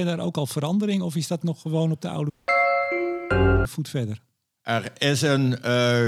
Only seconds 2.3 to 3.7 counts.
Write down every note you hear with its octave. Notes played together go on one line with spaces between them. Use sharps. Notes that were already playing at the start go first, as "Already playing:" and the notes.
C#5 F5 E6 C7
F4
G#1 F#2 F#4 G4 C5 F6